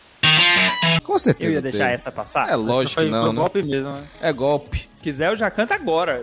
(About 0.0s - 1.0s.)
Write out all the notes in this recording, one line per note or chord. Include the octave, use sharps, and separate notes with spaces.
D#3
F3
F#2
B5
E3